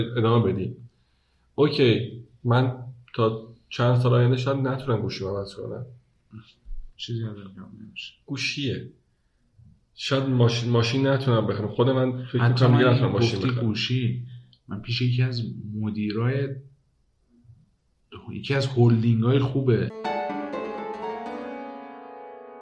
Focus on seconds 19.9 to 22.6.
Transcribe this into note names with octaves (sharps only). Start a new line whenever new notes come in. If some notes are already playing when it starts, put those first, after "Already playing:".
Already playing: A3
G#3 D5 F#5 A5
G3 D4
C#4
A3 G4 C5
G#3
G#3 A4
A3
C#5 F#5 A#5
A#3
B3 D4
C#4